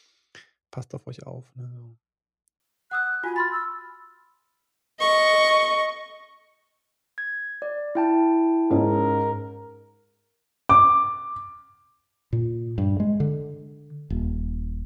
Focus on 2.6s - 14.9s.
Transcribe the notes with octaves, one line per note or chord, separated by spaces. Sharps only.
F#5 D#6 E6 F#6
F4 F#4 G#5
B5 C6 F6 A6
E6
D#5 C#6
G#6
D5
E4 G5 A5
G#2 C#4 A#4
D6
A#2
G2
G#3
D3
D#1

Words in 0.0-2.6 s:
passt auf euch auf. Ne, so.